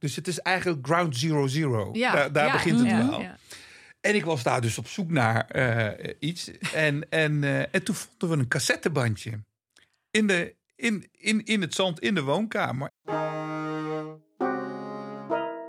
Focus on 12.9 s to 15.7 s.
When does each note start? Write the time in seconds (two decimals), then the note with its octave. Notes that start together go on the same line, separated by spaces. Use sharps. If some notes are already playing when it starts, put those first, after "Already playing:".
13.08 D#3 D#4 G#4
14.41 C#3 G#3 C4 F#4 G4
15.30 E4 A#4 D#5